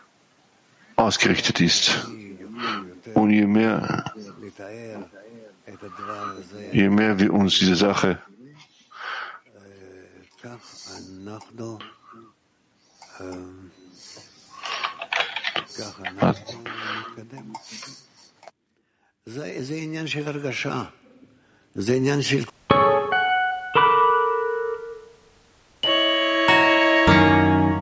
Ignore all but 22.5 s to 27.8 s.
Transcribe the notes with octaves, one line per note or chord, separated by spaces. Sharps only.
G#4 A4 C#5 C#6
F#5
A4 A#4 B5 D6 F#6
E4 C#5 D#5 F#7
F#4 A#5
F#2 D#3 A#3 C#4